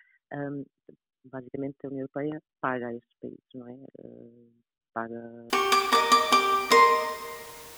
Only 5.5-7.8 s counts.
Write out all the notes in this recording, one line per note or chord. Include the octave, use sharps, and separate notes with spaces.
G4 C#6
D6
A#4 D#5 D6
D6
G4 D6
A#4 D#5 C6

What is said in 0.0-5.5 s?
Um, basicamente, a União Europeia paga a estes países, não é? Uh, paga